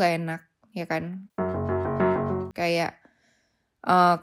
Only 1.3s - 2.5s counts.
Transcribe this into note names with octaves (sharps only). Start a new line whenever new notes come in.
F#2 F#3
F#1
F#2 F#3
F#1
F#2 F#3
F#1
F#3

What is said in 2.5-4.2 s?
Kayak uh,